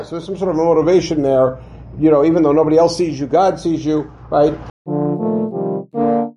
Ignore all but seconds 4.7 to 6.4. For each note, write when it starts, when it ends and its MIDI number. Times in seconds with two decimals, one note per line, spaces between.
4.87 5.17 50
4.87 5.17 53
5.17 5.45 46
5.17 5.45 51
5.17 5.45 53
5.17 5.45 57
5.51 5.77 48
5.51 5.77 51
5.51 5.77 53
5.51 5.77 55
5.94 6.23 50
5.94 6.23 58